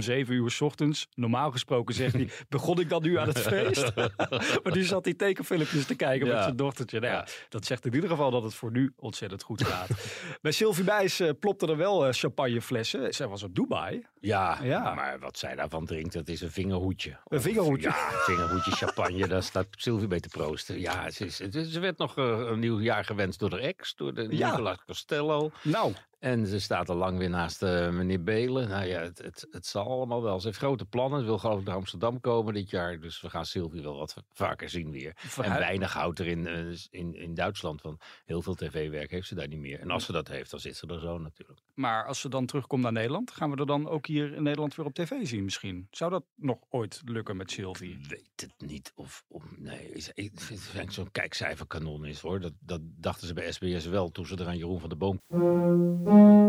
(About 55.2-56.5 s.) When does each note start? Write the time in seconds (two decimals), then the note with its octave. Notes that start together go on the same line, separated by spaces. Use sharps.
55.34 F3
56.08 G#3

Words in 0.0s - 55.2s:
7 uur s ochtends. Normaal gesproken zegt hij, begon ik dan nu aan het feest? maar nu zat hij tekenfilmpjes te kijken Ja. met zijn dochtertje. Nou ja, dat zegt in ieder geval dat het voor nu ontzettend goed gaat. Bij Sylvie Bijs eh, plopte er wel eh, champagneflessen. Zij was op Dubai. Ja, Ja. maar wat zij daarvan drinkt, dat is een vingerhoedje. Een vingerhoedje. Ja, een vingerhoedje champagne, daar staat Sylvie mee te proosten. Ja, ze, is, ze werd nog eh, een nieuw jaar gewenst door de ex, door de Ja. Nicola Costello. Nou, En ze staat al lang weer naast eh, meneer Belen. Nou ja, het, het, het zal allemaal wel. Ze heeft grote plannen. Ze wil geloof ik naar Amsterdam komen dit jaar. Dus we gaan Sylvie wel wat vaker zien weer. En weinig houdt er in, eh, in, in Duitsland. Want heel veel tv-werk heeft ze daar niet meer. En als ze dat heeft, dan zit ze er zo natuurlijk. maar als ze dan terugkomt naar Nederland, gaan we er dan ook hier in Nederland weer op tv zien misschien? Zou dat nog ooit lukken met Sylvie? Ik weet het niet of... of nee, ik vind zo'n kijkcijferkanon is hoor. Dat, dat dachten ze bij SBS wel toen ze er aan Jeroen van de Boom